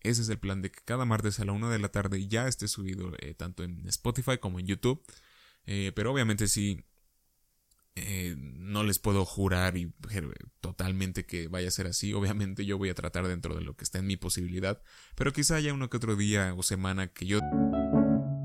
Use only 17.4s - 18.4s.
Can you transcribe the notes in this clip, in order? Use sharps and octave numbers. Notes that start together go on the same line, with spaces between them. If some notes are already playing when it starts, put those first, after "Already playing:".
Already playing: D2 F#5
D3 A3 C#4
D2 E5
D3 A3 C#4
C#3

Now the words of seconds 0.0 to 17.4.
ese es el plan de que cada martes a la una de la tarde ya esté subido tanto en Spotify como en YouTube. pero obviamente sí eh, no les puedo jurar y totalmente que vaya a ser así. Obviamente yo voy a tratar dentro de lo que está en mi posibilidad, pero quizá haya uno que otro día o semana que yo